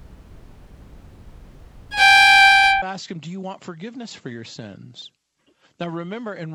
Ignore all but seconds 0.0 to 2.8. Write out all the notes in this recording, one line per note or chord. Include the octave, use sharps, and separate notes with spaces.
G5 G#5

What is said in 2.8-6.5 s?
ask them Do you want forgiveness for your sins? Now, remember, in